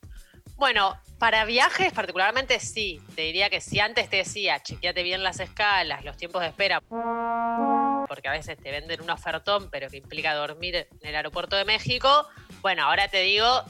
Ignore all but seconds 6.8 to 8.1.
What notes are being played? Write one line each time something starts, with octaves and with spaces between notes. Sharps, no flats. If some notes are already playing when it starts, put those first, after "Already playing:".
A#3
C#4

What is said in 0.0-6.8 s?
Bueno, para viajes particularmente sí. Te diría que si antes te decía, chequeate bien las escalas, los tiempos de espera,